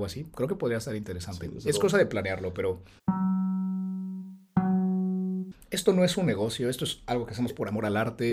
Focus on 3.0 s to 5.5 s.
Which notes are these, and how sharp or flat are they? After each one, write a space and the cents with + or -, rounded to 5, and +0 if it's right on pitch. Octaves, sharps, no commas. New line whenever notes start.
F#3 +30
F#3 +15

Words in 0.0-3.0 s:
así, creo que podría estar interesante. Sí, es cosa de planearlo, pero